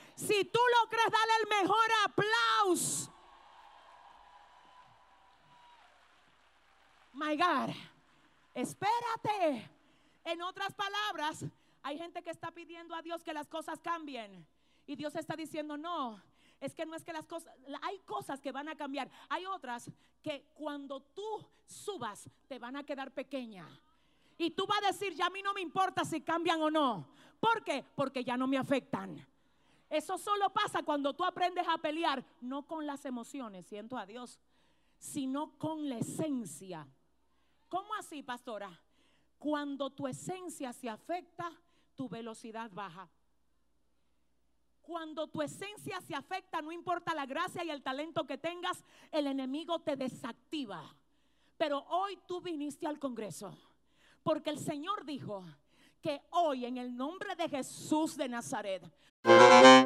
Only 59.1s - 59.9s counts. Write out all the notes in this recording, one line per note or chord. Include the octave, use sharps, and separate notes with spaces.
A#2 C5
B2
B2
C3